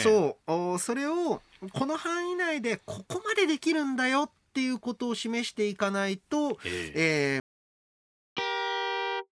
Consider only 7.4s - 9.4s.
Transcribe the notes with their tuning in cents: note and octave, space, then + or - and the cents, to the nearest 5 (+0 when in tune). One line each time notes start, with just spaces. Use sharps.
G4 +0 A#4 +30